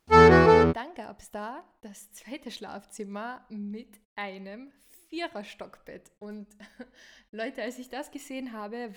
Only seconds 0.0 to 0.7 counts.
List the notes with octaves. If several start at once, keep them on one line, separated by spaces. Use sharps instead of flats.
E2 A4
E3 F#4
E2 A4